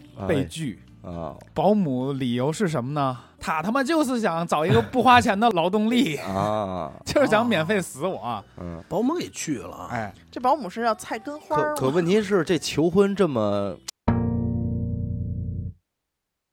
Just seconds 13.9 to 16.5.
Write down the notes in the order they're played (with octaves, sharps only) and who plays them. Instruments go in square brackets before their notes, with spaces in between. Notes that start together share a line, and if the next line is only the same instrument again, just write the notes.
[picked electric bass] G1 F2 A#2 A#3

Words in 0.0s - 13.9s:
被拒，啊保姆理由是什么呢？他他妈就是想找一个不花钱的劳动力， 啊， 就是想免费死我。嗯。保姆给去了，哎，这保姆是要菜根花可儿吗？可问题是，这求婚这么